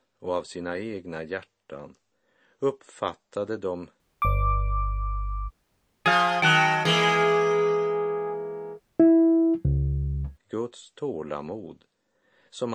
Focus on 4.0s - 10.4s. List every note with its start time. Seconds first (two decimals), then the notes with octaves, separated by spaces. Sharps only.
4.22 G1 D6
6.06 F3 G#4 F5
6.42 D#3 F#3 G5 A5 F#6
6.85 E3 G#3 A#3 G#4
9.00 E4
9.65 C#2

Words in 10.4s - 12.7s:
Guds tålamod som